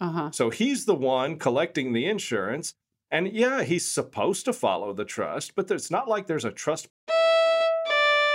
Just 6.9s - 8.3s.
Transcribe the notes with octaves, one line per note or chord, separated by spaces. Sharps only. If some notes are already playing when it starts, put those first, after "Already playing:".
E5
D5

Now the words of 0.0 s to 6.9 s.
Uh-huh. So he's the one collecting the insurance. And yeah, he's supposed to follow the trust, but it's not like there's a trust